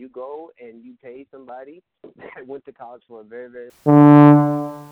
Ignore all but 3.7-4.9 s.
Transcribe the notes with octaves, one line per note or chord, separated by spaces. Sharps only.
D3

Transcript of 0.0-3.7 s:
you go and you pay somebody that went to college for a very, very